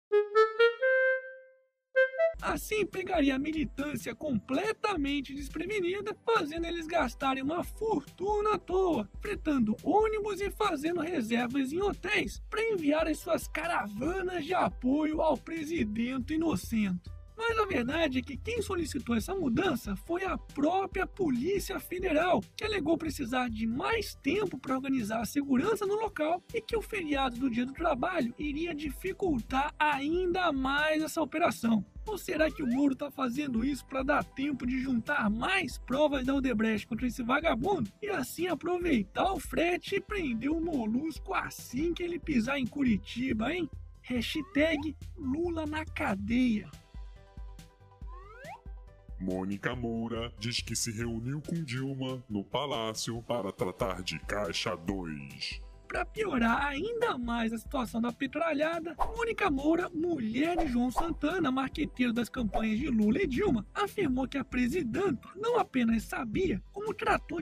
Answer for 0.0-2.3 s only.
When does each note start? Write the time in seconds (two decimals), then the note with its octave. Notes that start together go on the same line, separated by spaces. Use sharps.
0.13 G#4
0.36 A4
0.59 A#4
0.82 C5
1.96 C5
2.19 E5